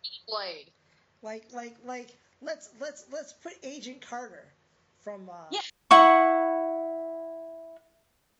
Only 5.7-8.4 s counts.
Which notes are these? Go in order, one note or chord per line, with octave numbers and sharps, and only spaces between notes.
E4 F#5 C#6